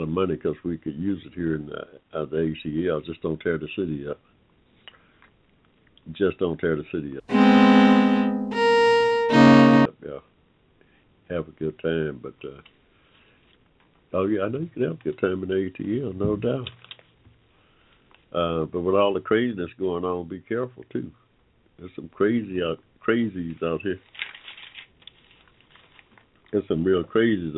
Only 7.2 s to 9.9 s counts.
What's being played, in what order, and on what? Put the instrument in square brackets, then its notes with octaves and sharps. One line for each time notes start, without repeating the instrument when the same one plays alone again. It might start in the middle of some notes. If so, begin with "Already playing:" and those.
[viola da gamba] G#3 B3 C4
A#4
C#3 A#3 D#4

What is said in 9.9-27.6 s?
up, yeah. Have a good time, but uh, Oh yeah, I know you can have a good time in ATL, no doubt. Uh, but with all the craziness going on, be careful too. There's some crazy out, crazies out here. There's some real crazies